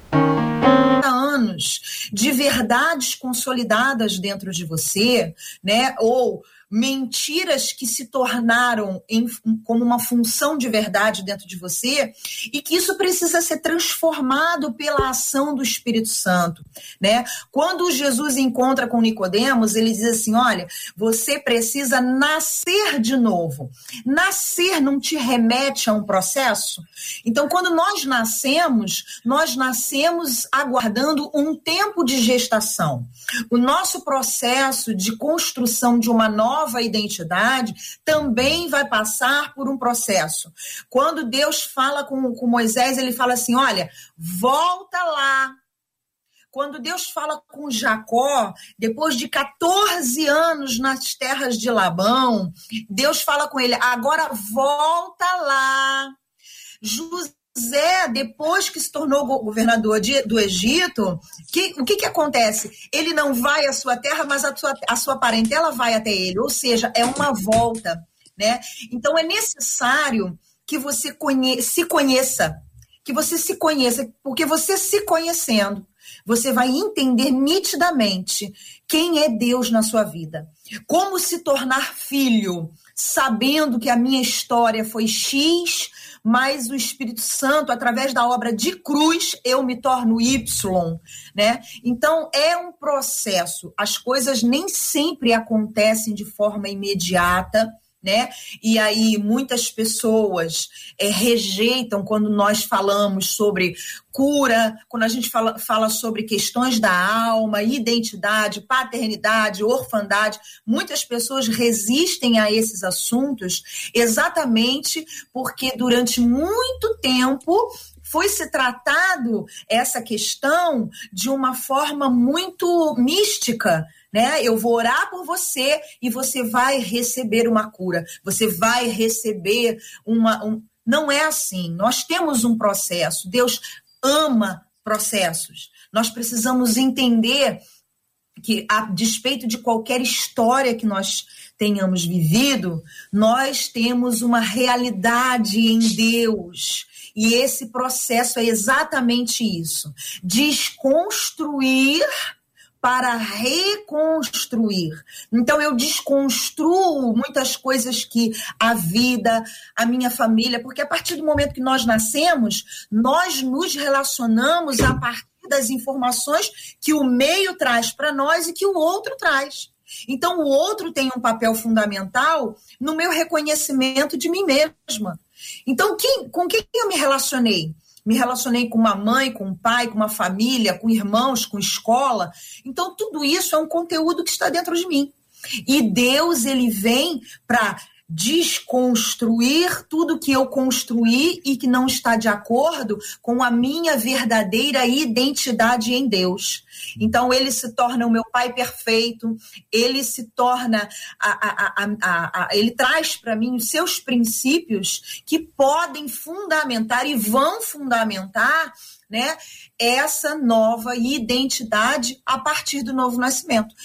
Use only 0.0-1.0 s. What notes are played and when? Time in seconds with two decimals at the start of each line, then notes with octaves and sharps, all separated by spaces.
0.13 D#3 C#4
0.37 A#3
0.62 C4 C#4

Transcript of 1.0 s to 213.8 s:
anos de verdades consolidadas dentro de você, né? Ou mentiras que se tornaram em, como uma função de verdade dentro de você e que isso precisa ser transformado pela ação do Espírito Santo, né? Quando Jesus encontra com Nicodemos, ele diz assim: "Olha, você precisa nascer de novo. Nascer não te remete a um processo? Então, quando nós nascemos, nós nascemos aguardando um tempo de gestação. O nosso processo de construção de uma nova nova identidade também vai passar por um processo. Quando Deus fala com, com Moisés, ele fala assim: olha, volta lá quando Deus fala com Jacó, depois de 14 anos nas terras de Labão, Deus fala com ele: agora volta lá. José, depois que se tornou governador de, do Egito, que, o que, que acontece? Ele não vai à sua terra, mas a sua, a sua parentela vai até ele. Ou seja, é uma volta. Né? Então é necessário que você conhe se conheça, que você se conheça, porque você se conhecendo, você vai entender nitidamente quem é Deus na sua vida. Como se tornar filho, sabendo que a minha história foi X, mas o Espírito Santo, através da obra de cruz, eu me torno Y, né? Então é um processo. As coisas nem sempre acontecem de forma imediata né? E aí muitas pessoas é, rejeitam quando nós falamos sobre cura, quando a gente fala, fala sobre questões da alma, identidade, paternidade, orfandade. Muitas pessoas resistem a esses assuntos exatamente porque durante muito tempo foi se tratado essa questão de uma forma muito mística, né? Eu vou orar por você e você vai receber uma cura, você vai receber uma. Um... Não é assim. Nós temos um processo. Deus ama processos. Nós precisamos entender que, a despeito de qualquer história que nós tenhamos vivido, nós temos uma realidade em Deus. E esse processo é exatamente isso: desconstruir para reconstruir. Então eu desconstruo muitas coisas que a vida, a minha família, porque a partir do momento que nós nascemos, nós nos relacionamos a partir das informações que o meio traz para nós e que o outro traz. Então o outro tem um papel fundamental no meu reconhecimento de mim mesma. Então, quem, com quem eu me relacionei? me relacionei com uma mãe, com um pai, com uma família, com irmãos, com escola. Então, tudo isso é um conteúdo que está dentro de mim. E Deus, ele vem para desconstruir tudo que eu construí e que não está de acordo com a minha verdadeira identidade em Deus. Então ele se torna o meu pai perfeito, ele se torna a, a, a, ele traz para mim os seus princípios que podem fundamentar e vão fundamentar né, essa nova identidade a partir do novo nascimento.